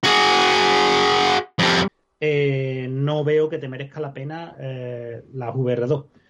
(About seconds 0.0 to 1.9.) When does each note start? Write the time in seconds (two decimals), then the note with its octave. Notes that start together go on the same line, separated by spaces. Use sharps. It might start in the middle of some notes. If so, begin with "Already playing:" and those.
0.04 F#4 G#4
1.59 F2 G3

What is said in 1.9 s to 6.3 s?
eh, no veo que te merezca la pena eh, las VR2.